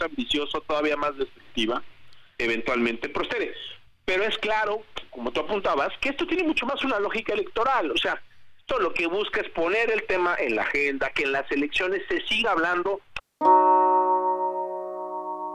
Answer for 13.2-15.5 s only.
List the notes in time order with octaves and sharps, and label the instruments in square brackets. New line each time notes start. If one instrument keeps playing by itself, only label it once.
[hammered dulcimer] F#3 D#4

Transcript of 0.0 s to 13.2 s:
ambiciosa, todavía más destructiva, eventualmente prospere. Pero es claro, como tú apuntabas, que esto tiene mucho más una lógica electoral. O sea, esto lo que busca es poner el tema en la agenda, que en las elecciones se siga hablando,